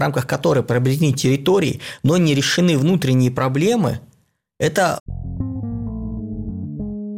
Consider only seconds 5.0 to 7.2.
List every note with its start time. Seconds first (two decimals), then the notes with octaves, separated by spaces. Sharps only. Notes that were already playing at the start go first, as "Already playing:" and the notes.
5.08 F1
5.24 F2
5.40 G#2 C4
5.55 G#2
5.63 A#3
5.70 A#1
5.86 A#1 A3
6.02 G#2
6.17 G#2
6.33 F#1
6.48 F#2
6.63 D3
6.79 F#1 G#3